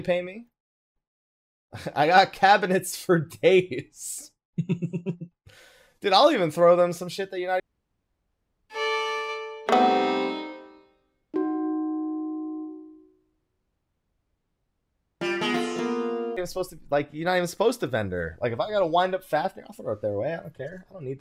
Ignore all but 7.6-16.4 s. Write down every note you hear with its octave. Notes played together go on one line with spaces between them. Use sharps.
A4 D5
G3 A3 B3 C4 D#4
D#4 F#4
G3 F4
G#3 B3
F4 A4 B5
A#3 B3